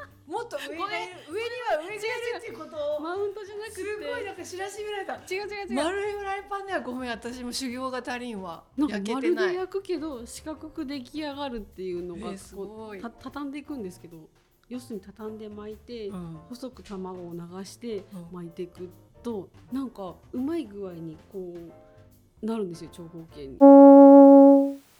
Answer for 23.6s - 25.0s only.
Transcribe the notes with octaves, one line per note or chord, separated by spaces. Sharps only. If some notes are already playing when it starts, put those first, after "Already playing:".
Already playing: C#4